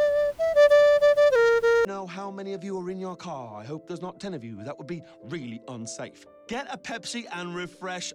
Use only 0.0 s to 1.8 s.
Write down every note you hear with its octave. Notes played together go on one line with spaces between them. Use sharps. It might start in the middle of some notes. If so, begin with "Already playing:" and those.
Already playing: D5
E5
D5
D5
D5
D5
C5
A#4
A#4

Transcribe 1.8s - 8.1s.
know how many of you are in your car. I hope there's not 10 of you. That would be really unsafe. Get a Pepsi and refresh